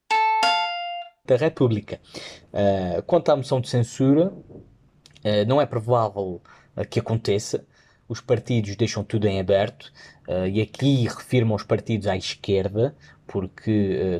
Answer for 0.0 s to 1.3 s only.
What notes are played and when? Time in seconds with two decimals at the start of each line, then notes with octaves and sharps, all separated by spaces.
0.11 A4
0.43 F5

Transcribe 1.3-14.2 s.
da República. Uh, quanto à moção de censura, não é provável que aconteça. Os partidos deixam tudo em aberto e aqui refirmam os partidos à esquerda, porque